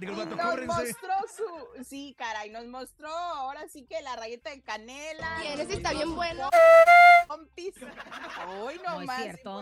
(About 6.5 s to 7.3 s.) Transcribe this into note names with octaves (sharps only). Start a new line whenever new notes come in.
F5
E5
F5